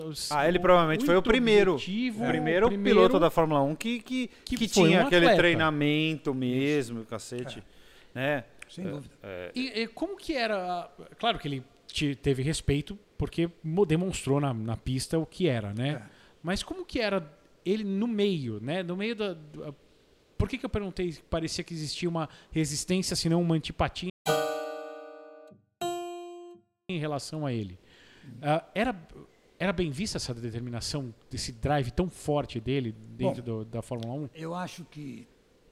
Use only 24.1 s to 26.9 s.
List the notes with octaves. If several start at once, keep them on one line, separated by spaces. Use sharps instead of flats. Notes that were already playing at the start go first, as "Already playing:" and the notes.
D4 D#4 A#4 F#5 G5 B5
F4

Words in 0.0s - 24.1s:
Ah, ele provavelmente foi o primeiro. objetivo, O primeiro, piloto da Fórmula 1 que, que, que que, tinha um aquele atleta. treinamento mesmo, o cacete. Né? Sem dúvida. E, e como que era... Claro que ele te- teve respeito porque mo- demonstrou na, na pista o que era, né? É. Mas como que era ele no meio, né? No meio da... da- Por que, que eu perguntei que parecia que existia uma resistência, se não uma antipatia